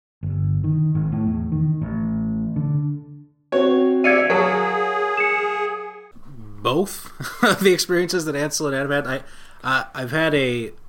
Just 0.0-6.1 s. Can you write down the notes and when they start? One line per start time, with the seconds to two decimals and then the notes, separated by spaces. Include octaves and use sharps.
0.23 G1
0.64 D#3
0.95 G#1
1.12 A2
1.27 E2
1.52 D#3
1.81 A1
2.56 D3
3.52 C4 F#4 C#5
4.04 E2 D5 E5 F5 G#6 C#7 D#7
4.30 F#3 G#4 A#4 F5 A5
5.17 C#7 E7